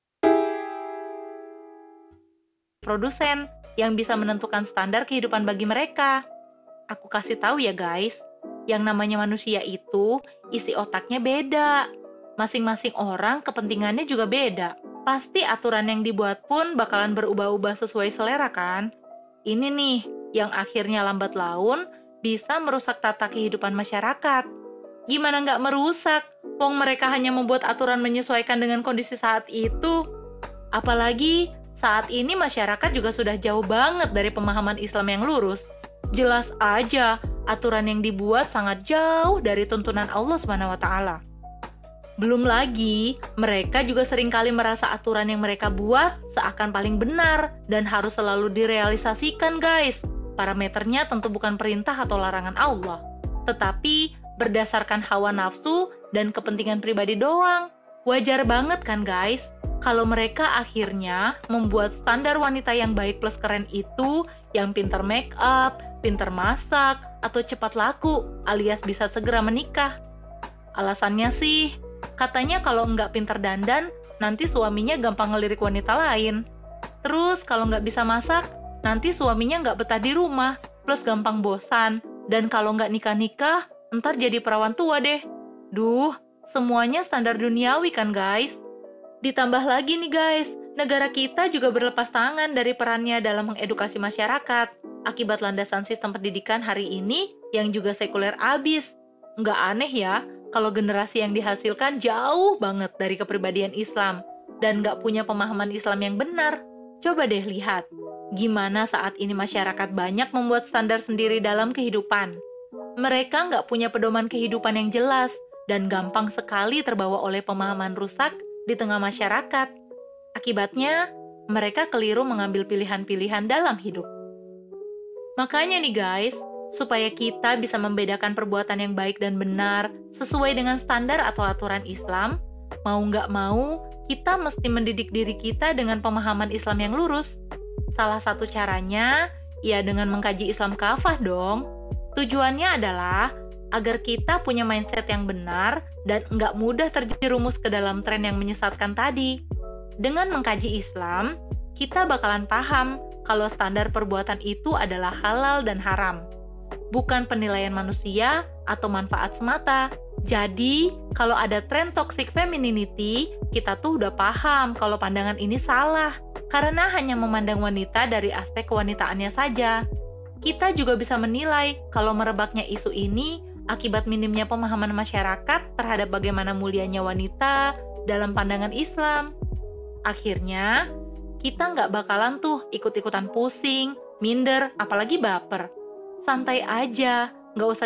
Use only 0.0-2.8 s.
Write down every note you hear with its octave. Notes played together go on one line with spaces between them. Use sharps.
E4 G4 G#4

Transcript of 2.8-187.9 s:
produsen yang bisa menentukan standar kehidupan bagi mereka. Aku kasih tahu ya guys, yang namanya manusia itu isi otaknya beda. Masing-masing orang kepentingannya juga beda. Pasti aturan yang dibuat pun bakalan berubah-ubah sesuai selera kan? Ini nih yang akhirnya lambat laun bisa merusak tata kehidupan masyarakat. Gimana nggak merusak? Wong mereka hanya membuat aturan menyesuaikan dengan kondisi saat itu. Apalagi saat ini masyarakat juga sudah jauh banget dari pemahaman Islam yang lurus. Jelas aja, aturan yang dibuat sangat jauh dari tuntunan Allah taala. Belum lagi, mereka juga sering kali merasa aturan yang mereka buat seakan paling benar dan harus selalu direalisasikan, guys. Parameternya tentu bukan perintah atau larangan Allah, tetapi berdasarkan hawa nafsu dan kepentingan pribadi doang. Wajar banget kan, guys? Kalau mereka akhirnya membuat standar wanita yang baik plus keren itu yang pinter make up, pinter masak, atau cepat laku, alias bisa segera menikah. Alasannya sih, katanya kalau nggak pinter dandan, nanti suaminya gampang ngelirik wanita lain. Terus kalau nggak bisa masak, nanti suaminya nggak betah di rumah, plus gampang bosan. Dan kalau nggak nikah-nikah, ntar jadi perawan tua deh. Duh, semuanya standar duniawi kan guys? Ditambah lagi nih guys, negara kita juga berlepas tangan dari perannya dalam mengedukasi masyarakat akibat landasan sistem pendidikan hari ini yang juga sekuler abis. Nggak aneh ya, kalau generasi yang dihasilkan jauh banget dari kepribadian Islam dan nggak punya pemahaman Islam yang benar. Coba deh lihat, gimana saat ini masyarakat banyak membuat standar sendiri dalam kehidupan. Mereka nggak punya pedoman kehidupan yang jelas dan gampang sekali terbawa oleh pemahaman rusak di tengah masyarakat. Akibatnya, mereka keliru mengambil pilihan-pilihan dalam hidup. Makanya nih guys, supaya kita bisa membedakan perbuatan yang baik dan benar sesuai dengan standar atau aturan Islam, mau nggak mau, kita mesti mendidik diri kita dengan pemahaman Islam yang lurus. Salah satu caranya, ya dengan mengkaji Islam kafah dong. Tujuannya adalah agar kita punya mindset yang benar dan nggak mudah terjerumus ke dalam tren yang menyesatkan tadi. Dengan mengkaji Islam, kita bakalan paham kalau standar perbuatan itu adalah halal dan haram, bukan penilaian manusia atau manfaat semata. Jadi, kalau ada tren toxic femininity, kita tuh udah paham kalau pandangan ini salah, karena hanya memandang wanita dari aspek kewanitaannya saja. Kita juga bisa menilai kalau merebaknya isu ini akibat minimnya pemahaman masyarakat terhadap bagaimana mulianya wanita dalam pandangan Islam. Akhirnya, kita nggak bakalan tuh ikut-ikutan pusing, minder, apalagi baper. Santai aja, nggak usah